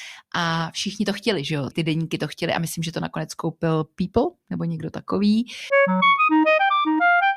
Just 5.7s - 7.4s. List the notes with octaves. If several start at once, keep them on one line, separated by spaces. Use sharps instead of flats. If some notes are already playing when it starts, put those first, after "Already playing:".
C#5
F#3
C#6
D#6
D#4
D#5
G5
D6
D#4
F5
G5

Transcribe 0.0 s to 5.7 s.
a všichni to chtěli, že jo, ty deníky to chtěli a myslím, že to nakonec koupil People nebo někdo takový